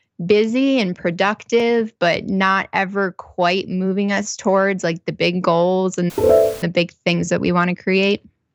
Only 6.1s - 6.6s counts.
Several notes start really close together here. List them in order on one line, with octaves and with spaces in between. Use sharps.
A4 B4 C5 D5 E5